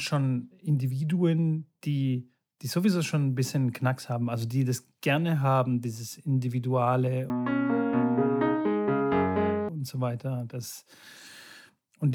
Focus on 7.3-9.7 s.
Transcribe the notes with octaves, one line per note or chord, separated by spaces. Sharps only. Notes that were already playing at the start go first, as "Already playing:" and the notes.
Already playing: B2
C#4
A#3
B2
C#3
D#4
G#3
C#3
F#2
G#3